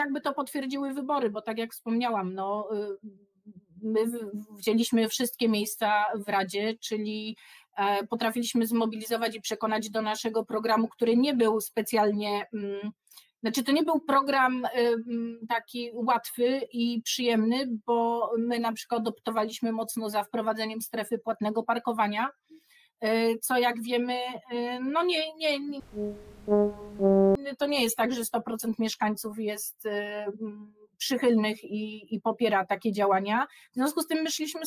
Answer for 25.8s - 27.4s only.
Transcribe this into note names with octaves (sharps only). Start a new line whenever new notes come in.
G#3
G#3
G3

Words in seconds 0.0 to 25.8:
jakby to potwierdziły wybory, bo tak jak wspomniałam, no, my wzięliśmy wszystkie miejsca w Radzie, czyli e, potrafiliśmy zmobilizować i przekonać do naszego programu, który nie był specjalnie mm, znaczy, to nie był program taki łatwy i przyjemny, bo my na przykład optowaliśmy mocno za wprowadzeniem strefy płatnego parkowania, y, co jak wiemy, y, no nie, nie,